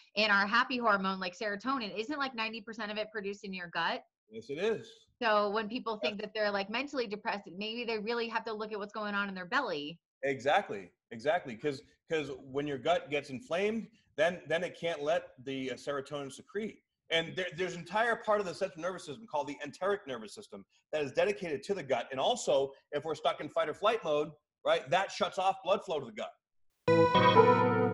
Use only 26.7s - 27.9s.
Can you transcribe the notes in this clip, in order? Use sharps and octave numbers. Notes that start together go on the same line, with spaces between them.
A2 E3 B4
A2 C3 F#3 C5 D#5 C#6
B3 A4 A#4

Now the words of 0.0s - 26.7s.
And our happy hormone, like serotonin, isn't like 90% of it produced in your gut. Yes, it is. So when people think that they're like mentally depressed, maybe they really have to look at what's going on in their belly. Exactly. Exactly. Because because when your gut gets inflamed, then then it can't let the uh, serotonin secrete. And there, there's an entire part of the central nervous system called the enteric nervous system that is dedicated to the gut. And also, if we're stuck in fight or flight mode, right, that shuts off blood flow to the gut.